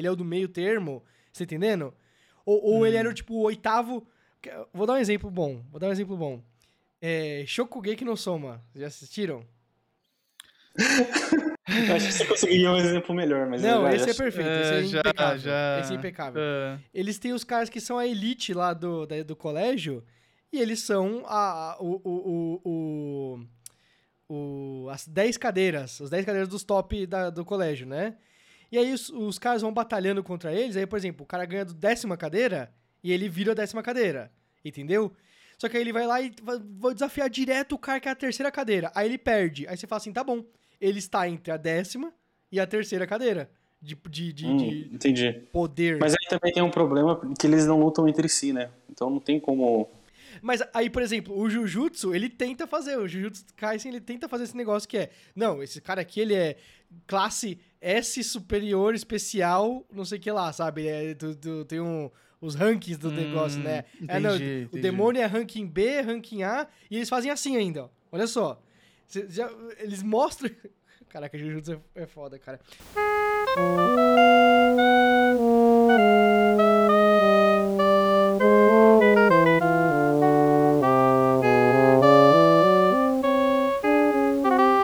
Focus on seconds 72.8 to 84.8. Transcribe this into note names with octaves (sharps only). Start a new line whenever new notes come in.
G#4
C5
F3 C#5
D5
B3
E5
F5
F#5
A#3
F#5
G#3 F5
E5
D#5
G3
D5
G#3 C5
A3
G#3 B4
A#4
E3 C5
B4
E3 F4
D3
F#4
C3 G4
B2 G#4
C3
C#3 D5
E3
F#3
C4
C4 C#5
D4 G#4
C#4
C4 G4
F#4
G4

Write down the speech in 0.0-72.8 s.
ele é o do meio termo, você entendendo? Ou, ou ele era o tipo o oitavo. Vou dar um exemplo bom, vou dar um exemplo bom. É, Shokugeki no Soma, já assistiram? Eu acho que você conseguiria um exemplo melhor, mas. Não, esse é perfeito, É, esse é já- impecável. já- Esse é impecável. É. Eles têm os caras que são a elite lá do, da- do colégio. e eles são a, a- o, o, o, o, o- as 10 cadeiras, as 10 cadeiras dos top da- do colégio, né? E aí os, os caras vão batalhando contra eles, aí, por exemplo, o cara ganha do décima cadeira e ele vira a décima cadeira, entendeu? Só que aí ele vai lá e vai, vou desafiar direto o cara que é a terceira cadeira. Aí ele perde. Aí você fala assim, tá bom, ele está entre a décima e a terceira cadeira de, de, de, Hum, de entendi. poder. Mas aí também tem um problema que eles não lutam entre si, né? Então não tem como. Mas aí, por exemplo, o Jujutsu, ele tenta fazer, o Jujutsu Kaisen, ele tenta fazer esse negócio que é, não, esse cara aqui, ele é classe S superior especial, não sei o que lá, sabe? É, tu- tu- tem um, os rankings do Hum, negócio, né? é, não, entendi, o entendi. demônio é ranking B, ranking A, e eles fazem assim ainda, ó. Olha só. Cê já- eles mostram... Caraca, Jujutsu é, é foda, cara.